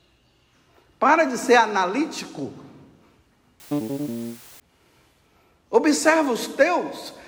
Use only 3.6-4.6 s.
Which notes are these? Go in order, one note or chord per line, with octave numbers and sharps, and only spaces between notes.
D3
A2
C#3
D3
A#2